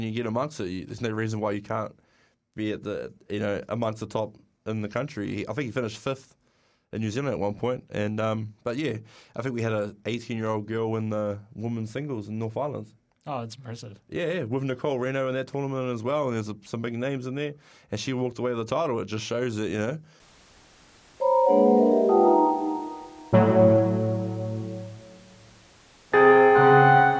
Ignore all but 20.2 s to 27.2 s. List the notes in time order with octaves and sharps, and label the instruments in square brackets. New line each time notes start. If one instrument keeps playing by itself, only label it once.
[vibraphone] C5 C#5 A#5 B5
G#3 A#3 D4 G#4 B4 F#5
A#4 D#5 E5
G4
F4 B4 F#5 G5 A5 D#6
D#4 A#5
[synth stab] A2 F#3
[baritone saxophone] C3 [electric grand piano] G#4 A6
[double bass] C#3 [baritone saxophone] C4 [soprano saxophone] F#5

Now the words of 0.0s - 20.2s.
and you get amongst it, you, there's no reason why you can't be at the you know amongst the top in the country. He, I think he finished fifth in New Zealand at one point, and um, but yeah, I think we had a 18 year old girl win the women's singles in North Island. Oh, it's impressive. Yeah, yeah, with Nicole Reno in that tournament as well, and there's some big names in there, and she walked away with the title. It just shows that you know